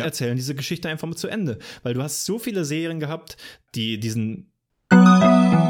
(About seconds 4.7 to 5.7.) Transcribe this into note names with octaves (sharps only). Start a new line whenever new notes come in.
F#3 B3 F#6
D#6
F#3 B3 E5
E3 B3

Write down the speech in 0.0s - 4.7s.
erzählen diese Geschichte einfach mal zu Ende. Weil du hast so viele Serien gehabt, die diesen